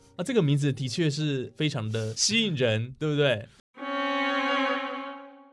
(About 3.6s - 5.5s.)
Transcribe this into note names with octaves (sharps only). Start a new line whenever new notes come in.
C4 C#4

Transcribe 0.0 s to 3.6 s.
啊，这个名字的确是非常的吸引人，对不对？